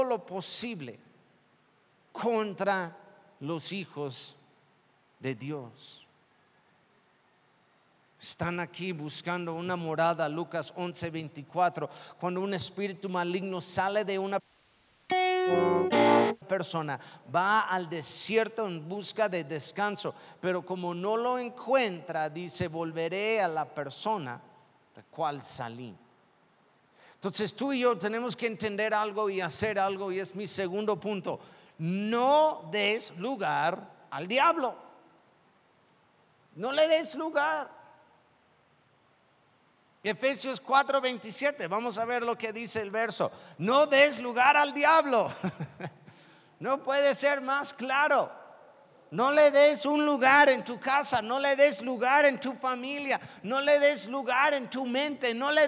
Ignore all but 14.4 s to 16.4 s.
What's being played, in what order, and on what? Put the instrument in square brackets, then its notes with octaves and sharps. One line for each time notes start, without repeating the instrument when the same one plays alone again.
[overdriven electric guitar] F#4
[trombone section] G2 F3
[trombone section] A#2 D4 [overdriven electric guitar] A#3 G#4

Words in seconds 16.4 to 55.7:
persona, va al desierto en busca de descanso, pero como no lo encuentra, dice, volveré a la persona cual salí. Entonces tú y yo tenemos que entender algo y hacer algo y es mi segundo punto. No des lugar al diablo. No le des lugar. Efesios 4:27, vamos a ver lo que dice el verso. No des lugar al diablo. no puede ser más claro. No le des un lugar en tu casa, no le des lugar en tu familia, no le des lugar en tu mente, no le